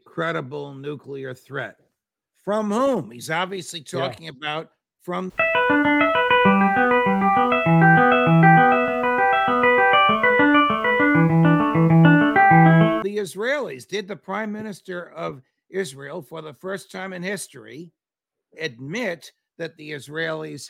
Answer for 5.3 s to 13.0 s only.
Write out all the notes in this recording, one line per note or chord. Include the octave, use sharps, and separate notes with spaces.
E5
B4
D4
D4
E5
B4
B4
G3
G4
B3
B4
G3
G4
B3
E5
E3
G4
B3
E5
E3
G4
B3
E5
B3
B4
G4
E5
B3
B4
G4
D5
A3
B4
D4
D5
A3
B4
D4
E3
E3
D4
A3
E3
E3
D4
A3
G4
E3
E4
A3